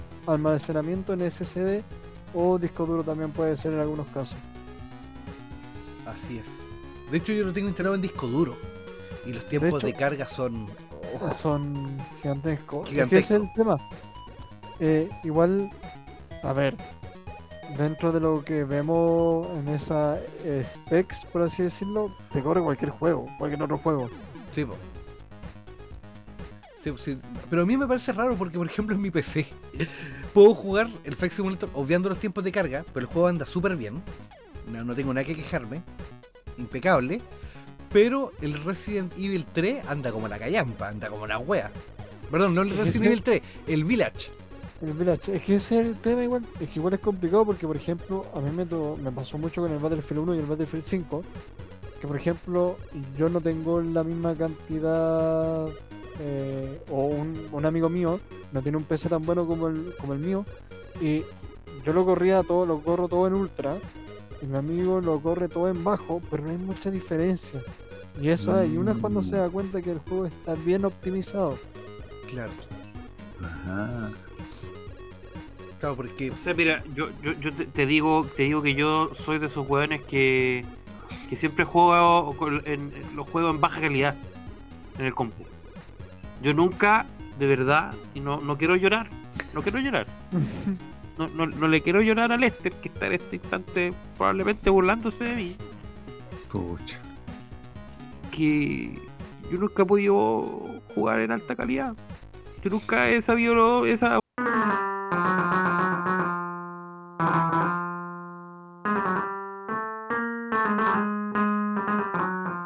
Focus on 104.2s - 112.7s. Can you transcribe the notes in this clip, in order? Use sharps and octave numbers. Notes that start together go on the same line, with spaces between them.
B3
A#3
A3
G#3
G3
F3
F#3
F3
F#3
F3
F#3
F3
F#3
F3
E3
F3
E3
E3
F3
G#3
G3
F#3
G3
A3
A#3
A3
G#3
A3
G3
G#3
G#3
G3
G#3
G3
F3
F#3
F3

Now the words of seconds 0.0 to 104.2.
almacenamiento en SSD o disco duro también puede ser en algunos casos. Así es. De hecho, yo lo tengo instalado en disco duro. Y los tiempos de, hecho- carga son. oh, son gigantescos. Es que Gigantesco. ese es el tema. Eh, igual, a ver, dentro de lo que vemos en esa eh, specs, por así decirlo, te corre cualquier juego, cualquier otro juego. Sí, po. Sí, sí. Pero a mí me parece raro porque, por ejemplo, en mi PC puedo jugar el Flight Simulator obviando los tiempos de carga, pero el juego anda súper bien. No, no tengo nada que quejarme. Impecable. Pero el Resident Evil 3 anda como la callampa, anda como la wea. Perdón, no el Resident. Evil 3, el Village. El Village, es que ese es el tema igual, es que igual es complicado porque por ejemplo a mí me, to- me pasó mucho con el Battlefield 1 y el Battlefield 5, que por ejemplo yo no tengo la misma cantidad eh, o un, un amigo mío no tiene un PC tan bueno como el, como el mío y yo lo corría todo, lo corro todo en ultra y mi amigo lo corre todo en bajo, pero no hay mucha diferencia. Y eso hay, y uno es cuando se da cuenta que el juego está bien optimizado. Claro. Ajá. Claro, porque. O sea, mira, yo, yo, yo te, te digo te digo que yo soy de esos hueones que, que siempre juego en, en- los juegos en baja calidad en el compu. Yo nunca, de verdad, y no, no quiero llorar, no quiero llorar. No, no, no le quiero llorar a Lester, que está en este instante probablemente burlándose de mí. Pucha. Que yo nunca he podido jugar en alta calidad. Yo nunca he sabido esa